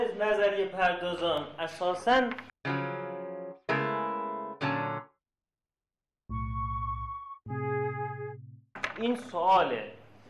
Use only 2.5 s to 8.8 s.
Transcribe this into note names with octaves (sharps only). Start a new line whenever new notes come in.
C#3 F3 F#3
C#3 G#3 A3 B3 E4 A#4
A#2 D3 F#3 C#4 A5
B1 A2 C#6
A2 C3 G#4